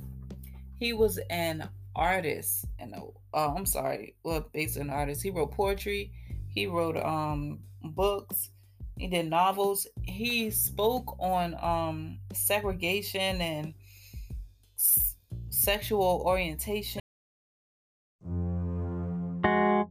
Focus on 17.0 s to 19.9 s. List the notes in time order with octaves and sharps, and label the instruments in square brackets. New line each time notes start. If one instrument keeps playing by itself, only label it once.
[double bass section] F2 F3
[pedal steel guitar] G#3 F#4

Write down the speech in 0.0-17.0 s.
he was an artist and oh, I'm sorry, well, based on artists. He wrote poetry. He wrote um books. He did novels. He spoke on um segregation and sexual orientation.